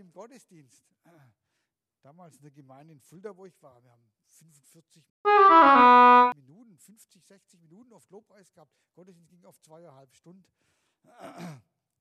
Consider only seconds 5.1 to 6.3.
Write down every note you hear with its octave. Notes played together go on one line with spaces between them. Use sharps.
G#4
G4
E4
C#4
B3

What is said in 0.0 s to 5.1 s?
im Gottesdienst. Damals in der Gemeinde in Fulda, wo ich war, wir haben 45